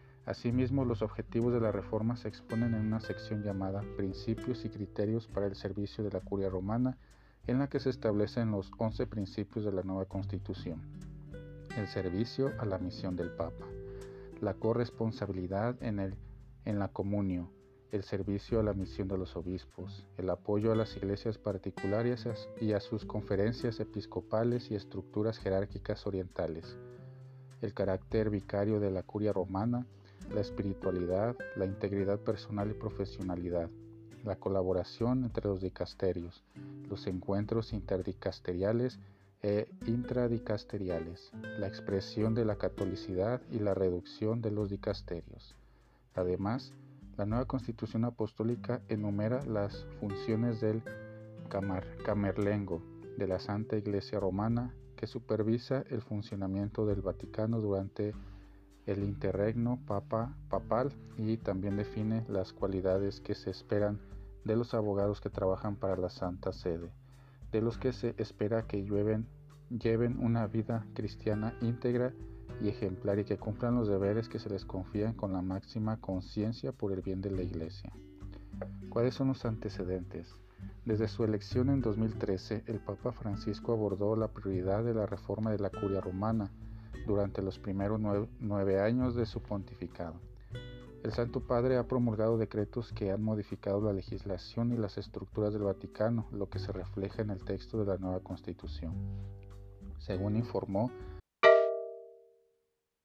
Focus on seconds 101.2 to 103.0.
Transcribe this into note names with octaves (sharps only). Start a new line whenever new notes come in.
G4 A#4 D#5 E5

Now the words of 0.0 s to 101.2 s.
Asimismo, los objetivos de la reforma se exponen en una sección llamada Principios y Criterios para el Servicio de la Curia Romana, en la que se establecen los once principios de la nueva Constitución. El servicio a la misión del Papa, la corresponsabilidad en, el, en la comunio, el servicio a la misión de los obispos, el apoyo a las iglesias particulares y a sus conferencias episcopales y estructuras jerárquicas orientales, el carácter vicario de la curia romana, la espiritualidad, la integridad personal y profesionalidad, la colaboración entre los dicasterios, los encuentros interdicasteriales e intradicasteriales, la expresión de la catolicidad y la reducción de los dicasterios. Además, la nueva constitución apostólica enumera las funciones del camerlengo de la Santa Iglesia Romana que supervisa el funcionamiento del Vaticano durante el interregno papa, papal y también define las cualidades que se esperan de los abogados que trabajan para la Santa Sede, de los que se espera que lleven, lleven una vida cristiana íntegra y ejemplar y que cumplan los deberes que se les confían con la máxima conciencia por el bien de la Iglesia. ¿Cuáles son los antecedentes? Desde su elección en 2013, el Papa Francisco abordó la prioridad de la reforma de la curia romana durante los primeros nueve, años de su pontificado. El Santo Padre ha promulgado decretos que han modificado la legislación y las estructuras del Vaticano, lo que se refleja en el texto de la nueva Constitución. Según informó